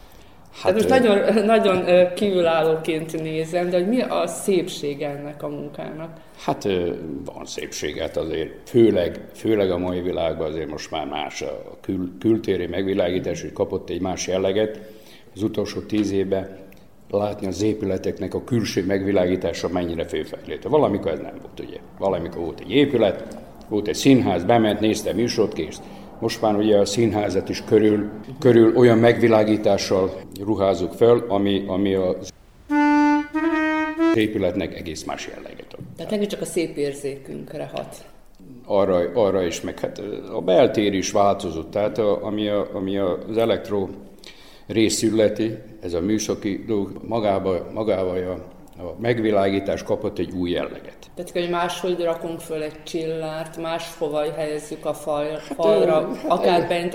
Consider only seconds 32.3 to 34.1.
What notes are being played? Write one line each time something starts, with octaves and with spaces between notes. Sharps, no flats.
D4
D#4
E4
D#4
E4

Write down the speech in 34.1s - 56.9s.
épületnek egész más jelleget ad. Tehát megint csak a szép érzékünkre hat. Arra, arra is, meg hát a beltér is változott, tehát a, ami, a, ami az elektro részületi, ez a műszaki dolog, magába, magába a a megvilágítás kapott egy új jelleget. Tehát, hogy máshogy rakunk föl egy csillárt, máshova helyezzük a fal, falra, hát, akár bent,